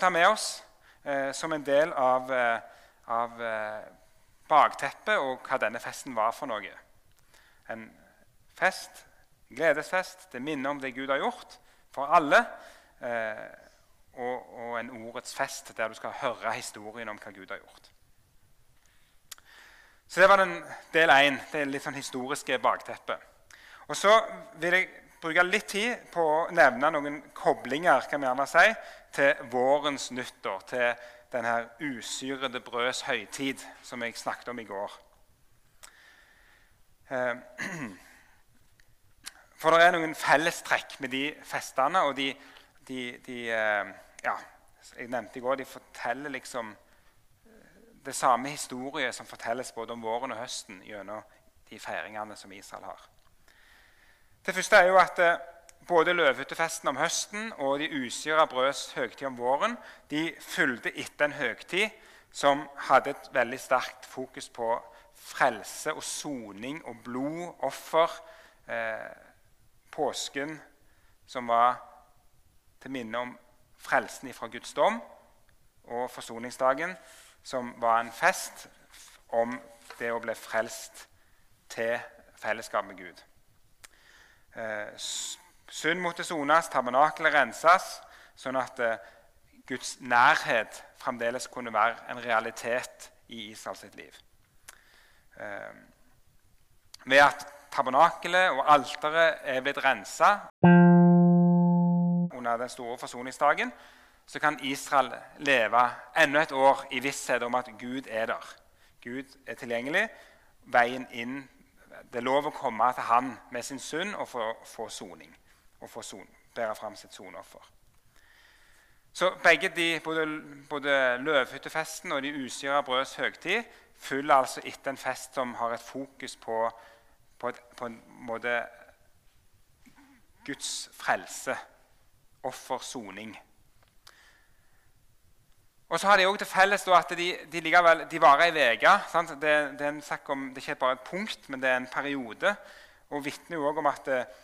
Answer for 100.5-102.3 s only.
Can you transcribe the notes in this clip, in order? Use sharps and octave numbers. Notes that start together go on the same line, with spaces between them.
F3